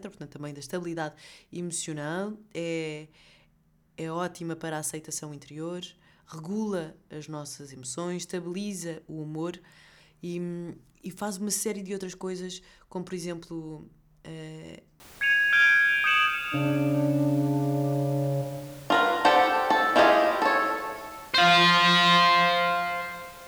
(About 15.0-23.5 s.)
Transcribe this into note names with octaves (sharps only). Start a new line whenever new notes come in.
G#6 C#7 D#7 F7
F6 G6 G#6 D7 F7
D#6 F#6 G6 C#7 E7 F#7
C#3 D4
F4 A#4 B4
G4 A4 C5 D5 F#5
A4
E4 F4 G4 G#4 D#5
A4 C#5
C5 F5